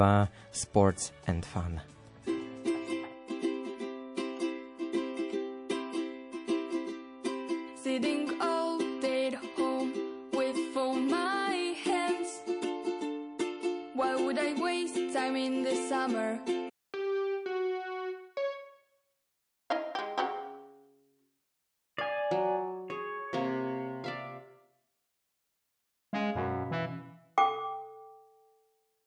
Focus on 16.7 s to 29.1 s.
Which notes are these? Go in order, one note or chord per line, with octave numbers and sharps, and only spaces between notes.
G4
F#4
C#5
E4 D#5 F5
G#3 G4
C#3 F#4 G4
D5 F5 G#5
F#3
G#4 C#5
C3 A#3
D5 E5 F5
G#3 C#4 F5
F#2 B2 B6
E3
A4 G5 D6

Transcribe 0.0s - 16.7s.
Sports and Fun. Sitting all day at home with phone my hands Why would I waste time in the summer